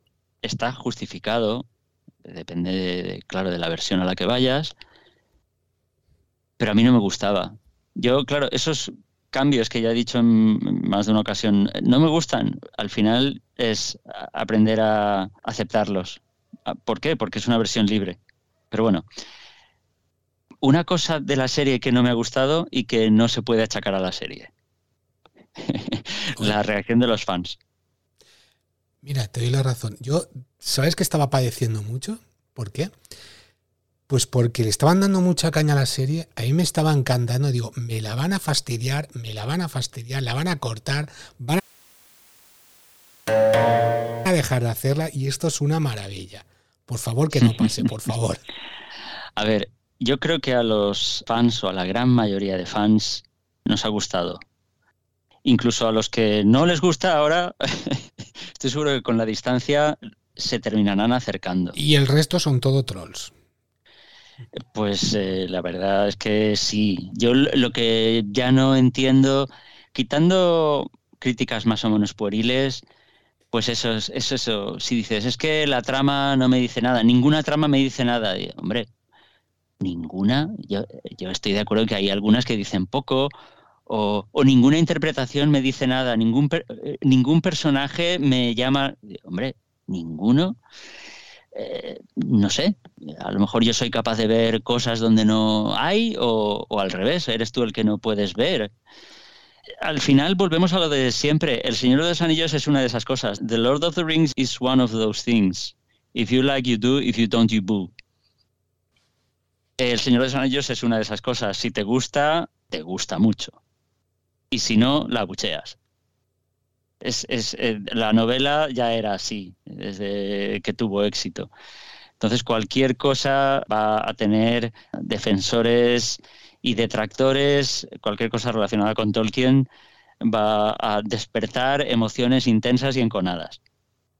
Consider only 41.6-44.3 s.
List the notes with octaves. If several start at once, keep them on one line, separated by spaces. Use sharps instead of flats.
A2
A#2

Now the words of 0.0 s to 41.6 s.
Está justificado. Depende, claro, de la versión a la que vayas. Pero a mí no me gustaba. Yo, claro, esos cambios que ya he dicho en más de una ocasión no me gustan. Al final es aprender a aceptarlos. Ah, ¿Por qué? Porque es una versión libre. Pero bueno, una cosa de la serie que no me ha gustado y que no se puede achacar a la serie. la reacción de los fans. Mira, te doy la razón. Yo, ¿sabes que estaba padeciendo mucho? ¿Por qué? Pues porque le estaban dando mucha caña a la serie, ahí me estaba encantando, digo, me la van a fastidiar, me la van a fastidiar, la van a cortar, van